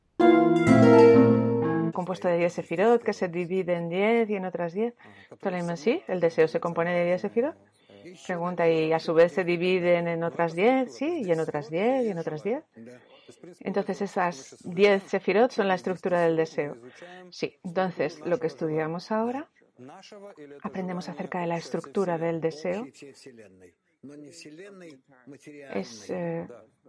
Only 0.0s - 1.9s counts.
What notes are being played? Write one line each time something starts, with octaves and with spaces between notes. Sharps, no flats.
E3 A#3 E4 F4 F5
F5
A#2 A3 C4 E4 E5
A#4 A#5
A5
A#4 A#5
A#2 A3 C4
E3 A3 E4